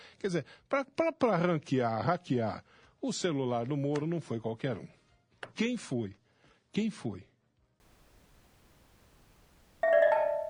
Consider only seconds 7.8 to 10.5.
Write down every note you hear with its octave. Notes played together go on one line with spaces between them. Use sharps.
E5
D5
D#5
A5